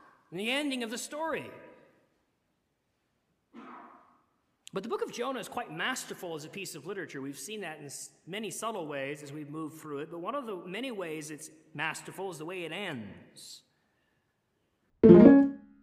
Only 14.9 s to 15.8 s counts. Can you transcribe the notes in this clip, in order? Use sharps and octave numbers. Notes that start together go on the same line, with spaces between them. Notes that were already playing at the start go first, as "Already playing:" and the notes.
A3
F3
G#3
A#3
C#4